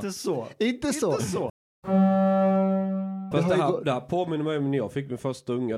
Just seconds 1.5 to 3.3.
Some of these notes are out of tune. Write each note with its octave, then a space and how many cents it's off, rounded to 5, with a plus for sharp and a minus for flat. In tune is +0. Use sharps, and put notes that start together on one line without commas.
G3 -35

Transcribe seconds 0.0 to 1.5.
inte så. Inte så. Inte så.